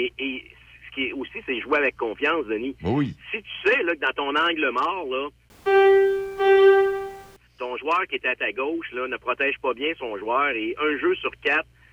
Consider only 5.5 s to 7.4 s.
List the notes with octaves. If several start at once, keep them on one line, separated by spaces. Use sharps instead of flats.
G4
G4